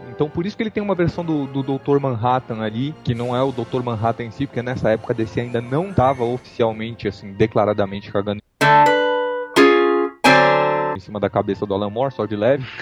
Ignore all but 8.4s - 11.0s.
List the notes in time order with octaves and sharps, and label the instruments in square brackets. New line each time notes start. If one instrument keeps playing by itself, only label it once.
[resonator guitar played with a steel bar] D3 A3
B4
C#4 F4 G#4
D3 F#3 C4 D4 G#5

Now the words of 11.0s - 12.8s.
em cima da cabeça do Alan Moore, só de leve.